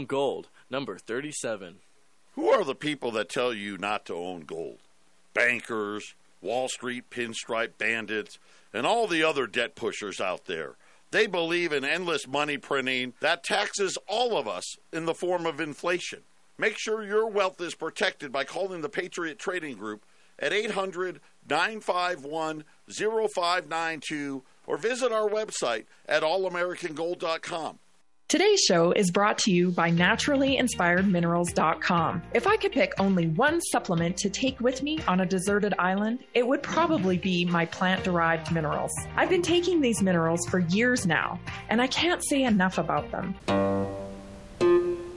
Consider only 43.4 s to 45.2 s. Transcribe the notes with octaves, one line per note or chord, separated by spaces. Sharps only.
G2
F3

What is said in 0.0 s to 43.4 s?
gold, number 37. Who are the people that tell you not to own gold? Bankers, Wall Street pinstripe bandits, and all the other debt pushers out there. They believe in endless money printing that taxes all of us in the form of inflation. Make sure your wealth is protected by calling the Patriot Trading Group at 800 951 0592 or visit our website at allamericangold.com. Today's show is brought to you by naturallyinspiredminerals.com. If I could pick only one supplement to take with me on a deserted island, it would probably be my plant derived minerals. I've been taking these minerals for years now, and I can't say enough about them.